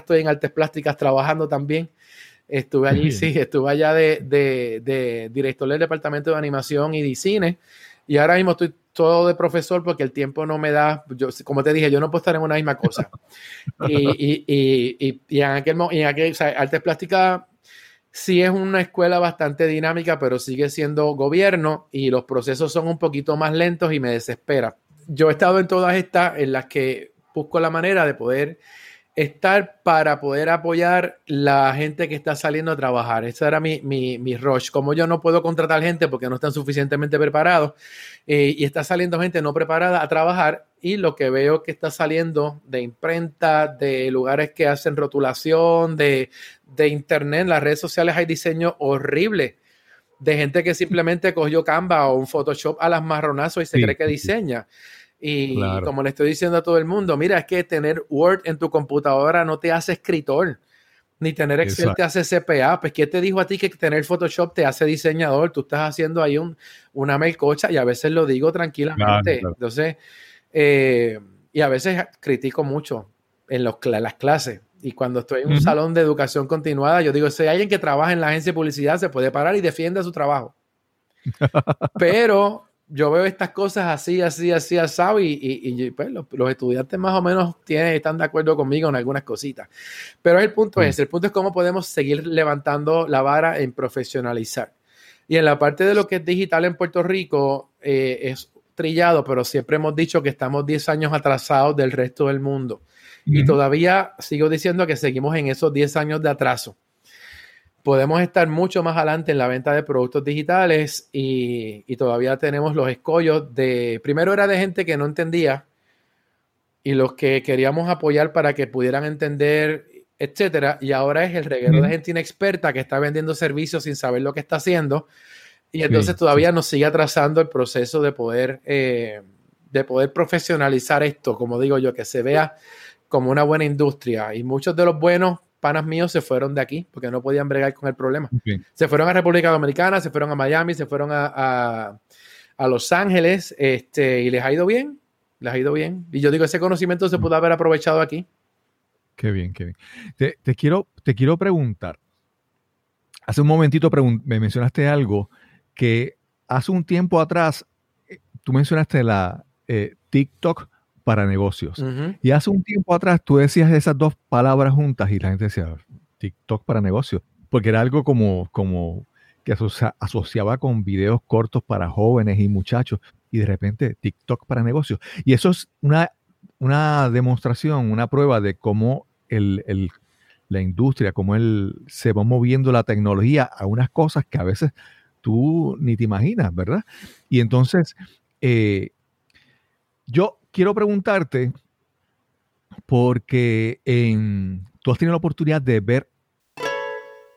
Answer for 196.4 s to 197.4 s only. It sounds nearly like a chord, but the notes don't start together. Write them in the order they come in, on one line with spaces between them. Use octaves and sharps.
A5 B4 A4 C#5